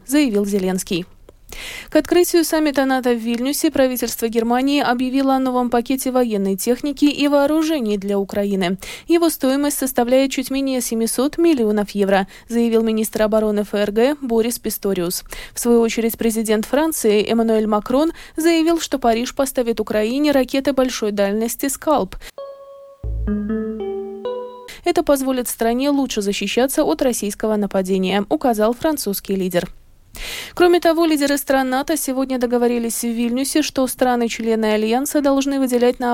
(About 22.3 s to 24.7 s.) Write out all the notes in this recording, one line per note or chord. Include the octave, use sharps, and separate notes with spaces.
C#5
A1
G#3
A3
G4
B4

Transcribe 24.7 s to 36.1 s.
Это позволит стране лучше защищаться от российского нападения, указал французский лидер. Кроме того, лидеры стран НАТО сегодня договорились в Вильнюсе, что страны-члены Альянса должны выделять на